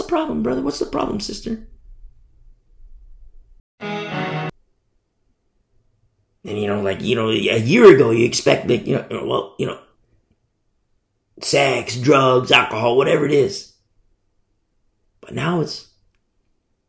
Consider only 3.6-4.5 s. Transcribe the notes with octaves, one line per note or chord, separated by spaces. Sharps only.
E3 G#3
D#3 F#3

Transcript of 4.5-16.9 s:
And you know, like, you know, a year ago you expect that, you know, well, you know, sex, drugs, alcohol, whatever it is. But now it's,